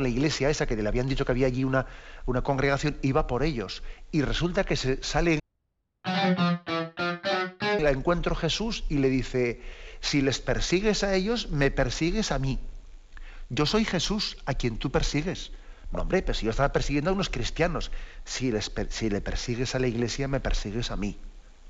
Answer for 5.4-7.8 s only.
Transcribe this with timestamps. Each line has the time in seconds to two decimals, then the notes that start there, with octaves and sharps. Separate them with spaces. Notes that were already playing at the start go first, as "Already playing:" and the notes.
6.07 F#3
6.15 G3
6.22 F#3
6.38 F3
6.68 E3
6.99 F3
7.25 G3
7.31 F#3
7.62 G#3